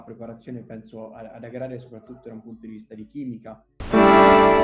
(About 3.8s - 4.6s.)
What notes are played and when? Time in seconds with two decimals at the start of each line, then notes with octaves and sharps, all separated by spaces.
3.93 G3 A3 C#4 D4 E4